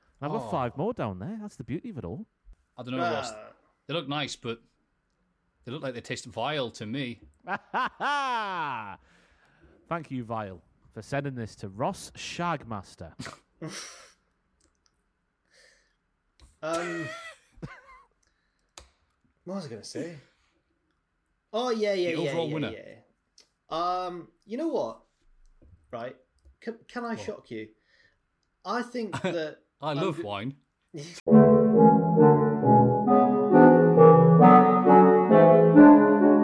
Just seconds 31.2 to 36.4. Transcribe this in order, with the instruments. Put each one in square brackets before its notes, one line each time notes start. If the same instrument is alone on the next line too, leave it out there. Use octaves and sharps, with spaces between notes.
[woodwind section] E2 D3 A3
F#2 E3 G#3 C#4
F#2 D3 A3 D4
E2 B2 G#3 C#4
C#3 G#3 B3
G#2 E3 B3 D4 F#4
F#2 C#3 E3
D3 F#3 B3
D3 F#3 C#4 F#4
G#2 E3 A3
C#3 G#3 D4
C#3 G#3 D4 F#4